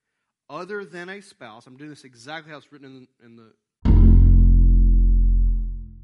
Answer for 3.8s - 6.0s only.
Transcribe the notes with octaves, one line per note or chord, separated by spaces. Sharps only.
F1 E4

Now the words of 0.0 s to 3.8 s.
other than a spouse. I'm doing this exactly how it's written in the, in the,